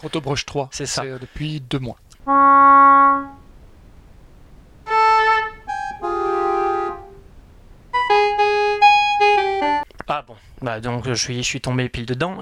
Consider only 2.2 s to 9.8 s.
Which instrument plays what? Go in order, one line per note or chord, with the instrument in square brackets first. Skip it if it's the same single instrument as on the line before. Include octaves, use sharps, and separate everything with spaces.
[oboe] C#4
[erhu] A4
[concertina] G5 G#5
[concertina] F4 G#4 [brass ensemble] G4
[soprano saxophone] B5
G#4
G#4
G#5
G#4
G4
D4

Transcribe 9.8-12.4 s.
Ah bon, bah donc je suis, tombé pile dedans.